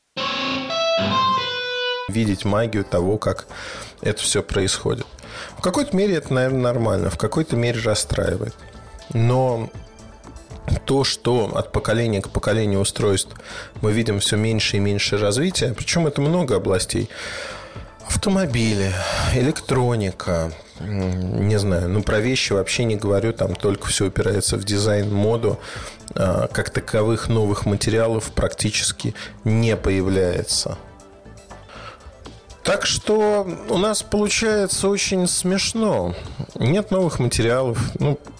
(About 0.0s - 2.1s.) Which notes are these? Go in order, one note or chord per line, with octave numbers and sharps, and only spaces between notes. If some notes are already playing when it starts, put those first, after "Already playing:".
C4 C#5
E5
B1 G2
C5
B4